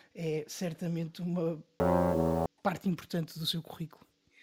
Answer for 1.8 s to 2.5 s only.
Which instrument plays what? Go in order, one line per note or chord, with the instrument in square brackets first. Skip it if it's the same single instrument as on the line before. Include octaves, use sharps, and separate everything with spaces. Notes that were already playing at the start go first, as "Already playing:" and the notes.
Already playing: [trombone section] F2 [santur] F#3 A3 C#4
[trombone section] E2